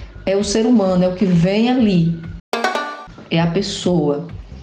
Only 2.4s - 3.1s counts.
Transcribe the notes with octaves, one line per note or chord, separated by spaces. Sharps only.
A#3
F#4
D4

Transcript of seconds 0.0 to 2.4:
é o ser humano, é o que vem ali,